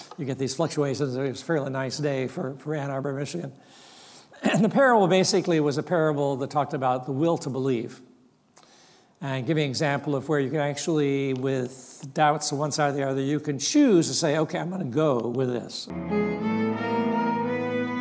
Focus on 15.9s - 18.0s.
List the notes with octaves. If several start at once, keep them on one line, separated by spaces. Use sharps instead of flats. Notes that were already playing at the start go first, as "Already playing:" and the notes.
Already playing: E2 C#3 F3
G#3 G#4
A2 E3 G3 A3 B3 A4
A#3 A#4
A#3 A#4
B3 B4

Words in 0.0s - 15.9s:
You get these fluctuations. It was a fairly nice day for, for Ann Arbor, Michigan. And the parable basically was a parable that talked about the will to believe and give you an example of where you can actually, with doubts on one side or the other, you can choose to say, okay, I'm going to go with this.